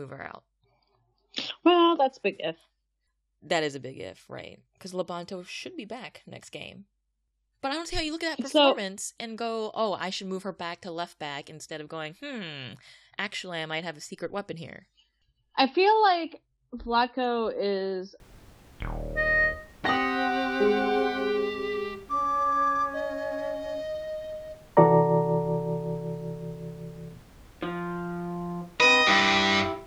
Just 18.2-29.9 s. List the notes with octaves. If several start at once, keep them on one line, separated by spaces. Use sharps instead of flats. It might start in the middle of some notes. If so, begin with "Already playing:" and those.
D#1
D#5
C4 G4 F#5 D#6 A#6
G#3
C#4 D6
D#5
C3 E3 F#4 A4 D5 A#5
F3
C4 B4 D#5
G2 E4 G4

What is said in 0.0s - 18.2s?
move her out. Well, that's a big if. That is a big if, right? Because LaBonta should be back next game. But I don't see how you look at that So- performance and go, oh, I should move her back to left back instead of going, hmm, actually, I might have a secret weapon here. I feel like Vlatko is